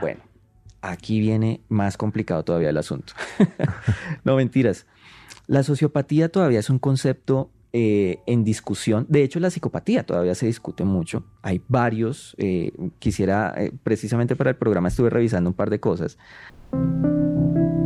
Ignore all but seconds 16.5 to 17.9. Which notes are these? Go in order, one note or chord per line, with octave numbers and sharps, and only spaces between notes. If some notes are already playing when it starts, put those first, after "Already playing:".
D2 C3 E3 C4
D4
D2 C3 E3
E4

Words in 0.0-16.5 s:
Bueno, aquí viene más complicado todavía el asunto. no mentiras. La sociopatía todavía es un concepto eh, en discusión. De hecho, la psicopatía todavía se discute mucho. Hay varios. eh, quisiera, eh, precisamente para el programa estuve revisando un par de cosas